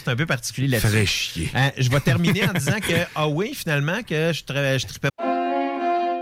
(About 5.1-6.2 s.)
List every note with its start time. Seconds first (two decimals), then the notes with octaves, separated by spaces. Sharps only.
5.19 C4 F4
5.49 C#4
5.79 C4 F4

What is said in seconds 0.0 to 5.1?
C'est un peu particulier là-dessus. Ferait chier. Euh, je vais terminer en disant que, ah oui, finalement, que je ne je tripais